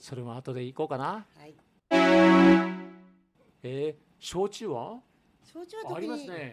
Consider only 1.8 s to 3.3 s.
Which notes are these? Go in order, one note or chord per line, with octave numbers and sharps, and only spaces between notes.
F#3 C#4 E4